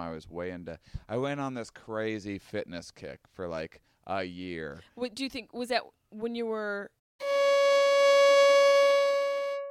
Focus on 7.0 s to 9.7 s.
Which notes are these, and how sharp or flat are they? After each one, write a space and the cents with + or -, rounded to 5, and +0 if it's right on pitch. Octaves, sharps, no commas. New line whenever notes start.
C#5 +15